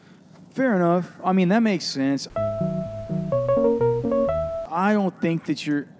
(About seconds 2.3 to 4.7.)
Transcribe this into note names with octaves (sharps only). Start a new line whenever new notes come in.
G#2 E5
D#3 F#3
G#2
D#3 F#3
B2 C#5
C#5
A#3 C#4
A#4
B2 A#4
A#3 C#4
C#5
D#2 E5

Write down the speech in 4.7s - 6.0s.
I don't think that you're.